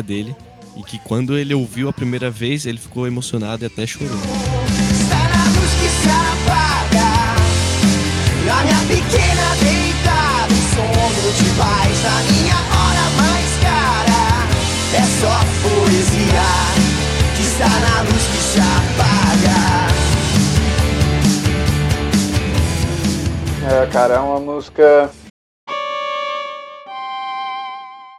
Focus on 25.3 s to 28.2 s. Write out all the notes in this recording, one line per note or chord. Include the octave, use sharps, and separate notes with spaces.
C#5 D5
G5 C6